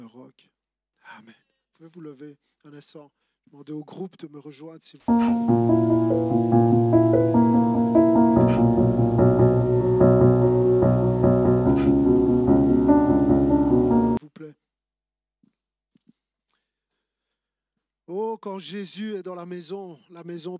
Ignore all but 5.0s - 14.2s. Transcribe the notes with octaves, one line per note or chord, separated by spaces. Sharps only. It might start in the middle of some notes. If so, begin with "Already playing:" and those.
A#3
A#3
A#2
E4
E4
B4
A#2
A#2
A#2
E4
B4
A#3
A#3
A#3
E4
A#3
B1
A#2
B1
A#2
B1
B1
F#3
F#3
B1
B1
F#3
F#3
B1
F#3
B1
B1
C#2
C#2
B2
B2
C#2
B2
D4
C#2
C#2
D4
B2
A#3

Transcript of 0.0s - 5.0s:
le roc. Amen. Vous pouvez vous lever un instant? Demandez au groupe de me rejoindre, s'il